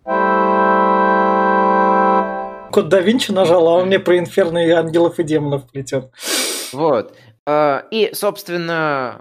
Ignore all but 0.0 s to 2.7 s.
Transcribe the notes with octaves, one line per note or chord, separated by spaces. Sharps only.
G3 A3 E4 C5 E5 G5